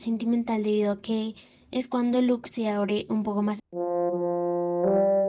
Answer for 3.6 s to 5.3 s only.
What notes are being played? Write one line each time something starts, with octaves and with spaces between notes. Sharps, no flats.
F3
F3
G3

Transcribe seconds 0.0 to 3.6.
sentimental debido a que es cuando Luke se abre un poco más